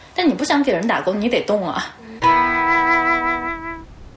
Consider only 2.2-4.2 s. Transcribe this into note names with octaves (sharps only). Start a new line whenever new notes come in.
D#3 B3 E4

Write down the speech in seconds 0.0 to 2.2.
但你不想给人打工，你得动啊，